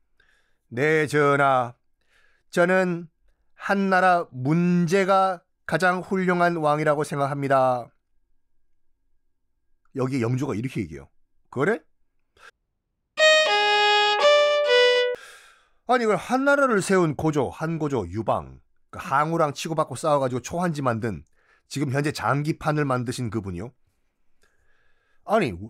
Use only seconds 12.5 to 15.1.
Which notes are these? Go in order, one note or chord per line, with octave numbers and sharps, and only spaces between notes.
D#5
G#4
D5
B4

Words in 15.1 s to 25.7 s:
아니, 그 한나라를 세운 고조, 한고조, 유방, 그 항우랑 치고받고 싸워가지고 초한지 만든 지금 현재 장기판을 만드신 그분이요. 아니,